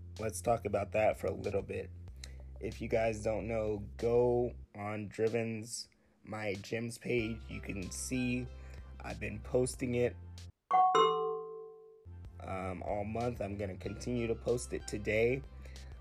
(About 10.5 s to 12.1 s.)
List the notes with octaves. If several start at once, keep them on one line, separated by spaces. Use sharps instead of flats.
F#5 C#6
G4 A4 C6 E6